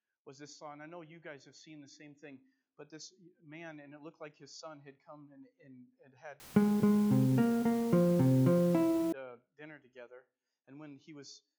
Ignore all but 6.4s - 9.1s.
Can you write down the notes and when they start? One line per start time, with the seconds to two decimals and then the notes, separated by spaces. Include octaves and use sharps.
6.56 G#3
6.83 G#3
7.11 C3
7.38 A#3
7.65 A#3
7.93 F3
8.19 C3
8.46 F3
8.75 E4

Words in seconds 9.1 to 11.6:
uh, dinner together. And when he was